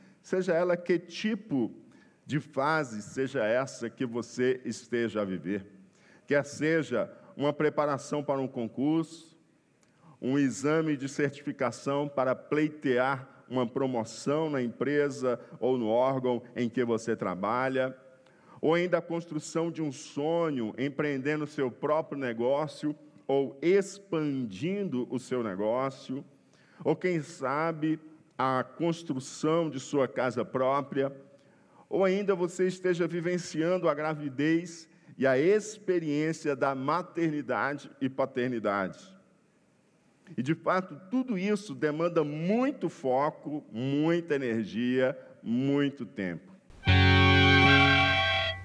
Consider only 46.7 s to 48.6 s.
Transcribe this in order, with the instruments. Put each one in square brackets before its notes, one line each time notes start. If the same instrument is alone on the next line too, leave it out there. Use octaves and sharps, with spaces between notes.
[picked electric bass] F#2 [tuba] C#3 [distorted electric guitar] F#3 [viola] G5 C#6
[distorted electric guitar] E5 F5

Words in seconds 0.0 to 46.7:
seja ela que tipo de fase seja essa que você esteja a viver, quer seja uma preparação para um concurso, um exame de certificação para pleitear uma promoção na empresa ou no órgão em que você trabalha, ou ainda a construção de um sonho, empreendendo seu próprio negócio ou expandindo o seu negócio, ou quem sabe a construção de sua casa própria, ou ainda você esteja vivenciando a gravidez e a experiência da maternidade e paternidade. E de fato, tudo isso demanda muito foco, muita energia, muito tempo,